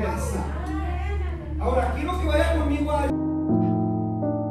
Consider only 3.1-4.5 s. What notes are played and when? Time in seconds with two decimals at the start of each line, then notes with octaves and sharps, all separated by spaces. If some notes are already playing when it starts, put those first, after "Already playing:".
Already playing: F2 C3 D#3 D#4
3.49 A2 F3
4.22 D4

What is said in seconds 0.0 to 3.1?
pasa. Ahora quiero que vaya conmigo al